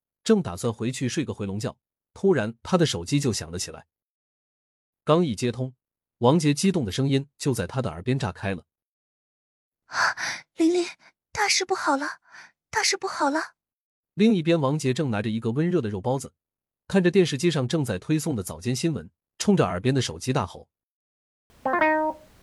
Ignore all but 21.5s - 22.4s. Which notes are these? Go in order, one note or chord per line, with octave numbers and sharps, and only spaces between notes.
C4
F4
D#4